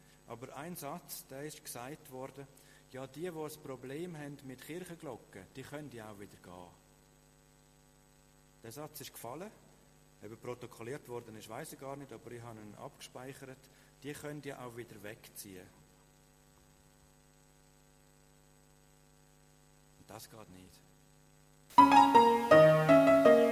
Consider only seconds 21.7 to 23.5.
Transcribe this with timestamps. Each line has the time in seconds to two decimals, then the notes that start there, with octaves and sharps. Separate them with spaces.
21.78 C#4 B5
21.92 G#5
21.96 A#5
22.15 A#3 A#5
22.51 D#3 D#5
22.89 C#4 E5
23.07 E5
23.25 A#3 D#5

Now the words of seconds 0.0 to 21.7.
Aber ein Satz, der ist gesagt worden, ja, die, die ein Problem haben mit Kirchenglocken, die können ja auch wieder gehen. Der Satz ist gefallen. Ob er protokolliert worden ist, weiß ich gar nicht, aber ich habe ihn abgespeichert. Die können ja auch wieder wegziehen. Das geht nicht.